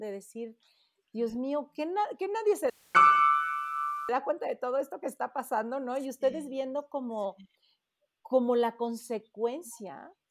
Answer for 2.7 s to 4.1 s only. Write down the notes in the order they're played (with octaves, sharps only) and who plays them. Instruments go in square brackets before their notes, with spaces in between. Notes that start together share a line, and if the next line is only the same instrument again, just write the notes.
[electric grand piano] D6 E6 F#6 C#7